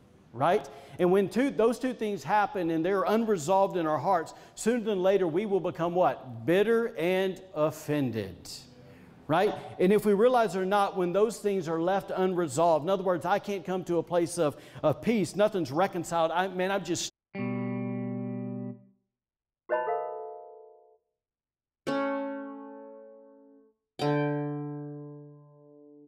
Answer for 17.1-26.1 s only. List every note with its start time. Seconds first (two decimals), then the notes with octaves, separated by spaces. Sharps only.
17.35 B2 G3
19.69 F#4 B4 C5 D#5 A5 B5
19.87 A4 A#4 F5
21.87 A3 C#4
23.99 D3 G5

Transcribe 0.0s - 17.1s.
right? And when two, those two things happen and they're unresolved in our hearts, sooner than later we will become what? Bitter and offended right? And if we realize or not, when those things are left unresolved, in other words, I can't come to a place of, of peace, nothing's reconciled, I, man, I'm just